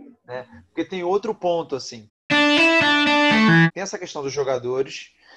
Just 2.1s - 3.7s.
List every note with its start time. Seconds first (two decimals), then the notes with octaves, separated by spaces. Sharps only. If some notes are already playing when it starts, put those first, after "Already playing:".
2.31 D4
2.57 E4
2.81 D4
3.07 D4
3.31 A3
3.48 E3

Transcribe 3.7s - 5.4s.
Tem essa questão dos jogadores,